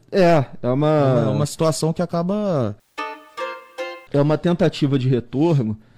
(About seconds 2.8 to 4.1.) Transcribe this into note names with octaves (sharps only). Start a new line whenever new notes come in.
D4 A4 D#5
A#3 F4 C5
F4 C5 G5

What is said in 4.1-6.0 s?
É uma tentativa de retorno